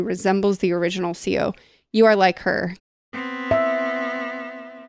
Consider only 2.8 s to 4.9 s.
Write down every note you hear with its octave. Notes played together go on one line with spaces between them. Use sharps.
B3 C4
E5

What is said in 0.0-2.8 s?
resembles the original CO. You are like her.